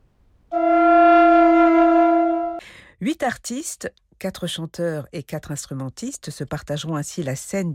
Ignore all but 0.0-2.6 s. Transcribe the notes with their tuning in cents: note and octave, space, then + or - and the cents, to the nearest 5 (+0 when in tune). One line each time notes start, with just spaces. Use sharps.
E4 +0 F5 -25